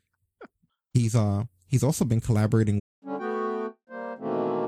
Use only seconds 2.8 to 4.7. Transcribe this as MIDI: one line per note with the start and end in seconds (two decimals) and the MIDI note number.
3.05 3.16 50
3.05 3.16 55
3.05 3.16 61
3.19 3.66 57
3.19 3.66 59
3.19 3.66 66
3.19 3.66 79
3.90 4.13 55
3.90 4.13 58
3.90 4.13 72
4.19 4.65 47
4.19 4.65 51
4.19 4.65 52
4.19 4.65 57
4.19 4.65 58
4.19 4.65 60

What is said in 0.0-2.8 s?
He's uh he's also been collaborating